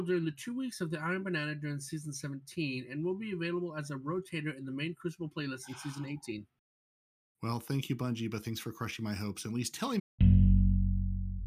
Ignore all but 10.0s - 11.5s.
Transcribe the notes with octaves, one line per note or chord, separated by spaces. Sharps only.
F#1